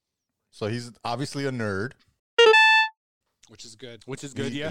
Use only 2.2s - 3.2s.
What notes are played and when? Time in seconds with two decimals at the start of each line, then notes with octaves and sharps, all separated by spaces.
2.39 A#4
2.46 A4
2.53 A5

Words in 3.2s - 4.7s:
Which is good. Which is good, he, yeah.